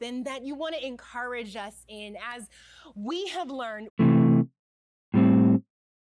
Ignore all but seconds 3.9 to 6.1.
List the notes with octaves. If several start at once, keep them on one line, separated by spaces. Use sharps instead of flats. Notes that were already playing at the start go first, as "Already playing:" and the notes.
C3 E3 A3
A2 G3 C4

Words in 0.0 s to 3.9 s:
and that you want to encourage us in as we have learned?